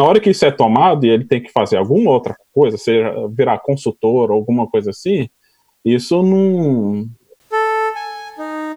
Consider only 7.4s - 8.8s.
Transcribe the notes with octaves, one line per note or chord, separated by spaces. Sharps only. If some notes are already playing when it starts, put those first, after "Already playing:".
A4
G#5
D#4